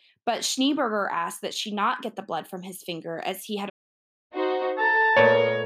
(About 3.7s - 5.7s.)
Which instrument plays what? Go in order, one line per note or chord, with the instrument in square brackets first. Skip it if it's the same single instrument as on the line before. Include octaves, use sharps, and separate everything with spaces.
[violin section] D#4 F#4 C5
[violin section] A4 A#5 [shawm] A5
[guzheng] A#2 A3 B3 [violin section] A#4 D#5 [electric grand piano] C#5